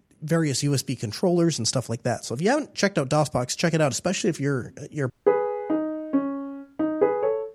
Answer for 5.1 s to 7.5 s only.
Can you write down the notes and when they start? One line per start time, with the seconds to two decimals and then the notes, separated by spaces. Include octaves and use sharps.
5.26 G#4 B4
5.70 D#4
6.13 C#4
6.79 D#4
7.01 G#4 B4
7.22 A4 C#5